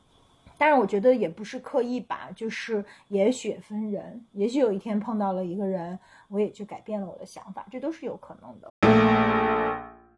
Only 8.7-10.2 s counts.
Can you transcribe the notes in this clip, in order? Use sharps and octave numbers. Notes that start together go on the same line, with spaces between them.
A#1 A3 A#3